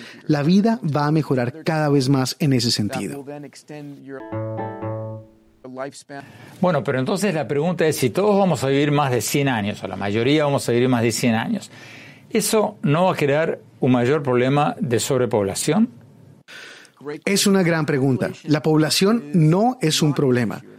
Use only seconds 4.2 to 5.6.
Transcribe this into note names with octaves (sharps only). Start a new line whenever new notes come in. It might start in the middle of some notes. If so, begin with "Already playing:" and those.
Already playing: E4 A4
A2
G3 E4 A4
A2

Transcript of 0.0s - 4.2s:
La vida va a mejorar cada vez más en ese sentido.